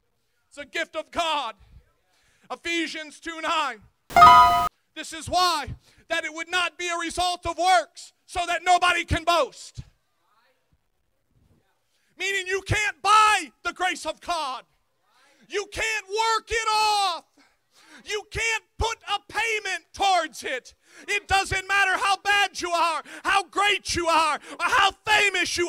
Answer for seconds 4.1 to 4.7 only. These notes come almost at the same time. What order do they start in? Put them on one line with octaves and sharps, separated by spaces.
F5 D#6 B5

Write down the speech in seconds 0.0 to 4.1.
It's a gift of God. Ephesians 2 9.